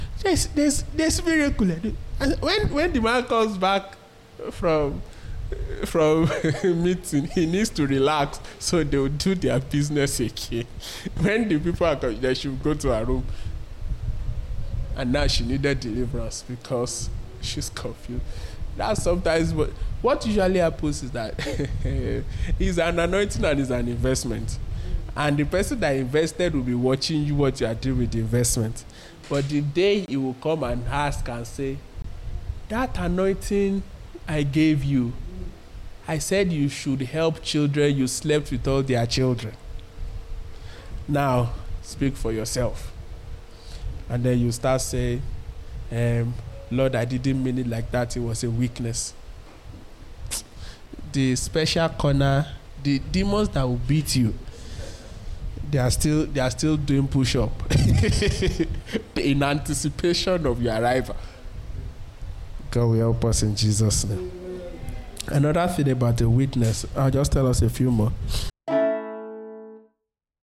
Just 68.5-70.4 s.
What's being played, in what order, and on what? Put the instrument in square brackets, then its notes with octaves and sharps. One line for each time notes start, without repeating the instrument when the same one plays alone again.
[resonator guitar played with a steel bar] A3 C#4 E4 E5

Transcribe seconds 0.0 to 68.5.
there's there's there's miracle. And when when the man comes back from from meeting he needs to relax so they will do their business again when the people are coming they should go to her room and now she needed deliverance because she's confused. That's sometimes what what usually happens is that it's an anointing and it's an investment. And the person that invested will be watching you what you are doing with the investment. But the day he will come and ask and say, That anointing I gave you, I said you should help children, you slept with all their children. Now, speak for yourself. And then you start saying, um, Lord, I didn't mean it like that. It was a weakness. The special corner, the demons that will beat you, they are still they are still doing push up in anticipation of your arrival. God will help us in Jesus' name. Another thing about the witness, I'll just tell us a few more,